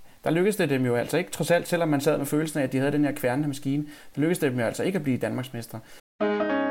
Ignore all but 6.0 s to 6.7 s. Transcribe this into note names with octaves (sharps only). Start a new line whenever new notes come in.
G#3 D#4
D#4
C#4